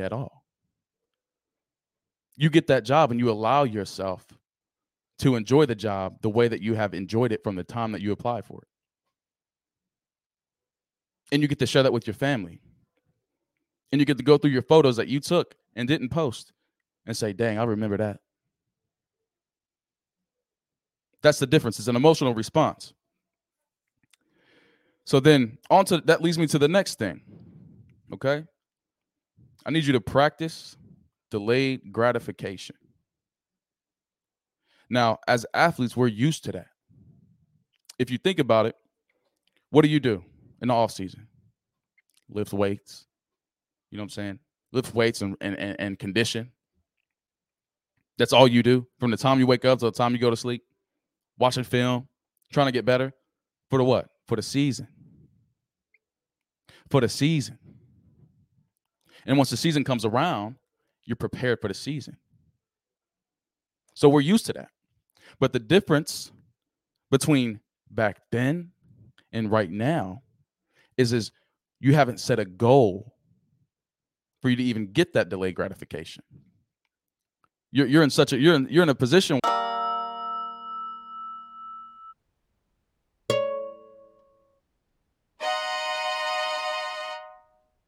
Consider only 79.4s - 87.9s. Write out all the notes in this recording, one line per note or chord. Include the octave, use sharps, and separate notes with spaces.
G3 A#3 E6
C#5
D#5 F#5 A#5 C6